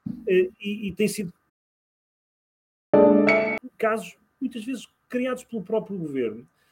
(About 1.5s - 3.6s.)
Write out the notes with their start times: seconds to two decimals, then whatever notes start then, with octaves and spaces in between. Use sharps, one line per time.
2.93 G#3 D4 A4 D5 D#5
3.27 E5 C#7